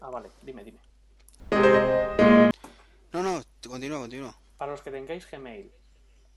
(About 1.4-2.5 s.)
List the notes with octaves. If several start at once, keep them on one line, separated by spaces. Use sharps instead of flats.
C3 G#3 D#5
C5
D#5
A#2 G#3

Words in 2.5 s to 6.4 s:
No, no, continúa, continúa. Para los que tengáis Gmail,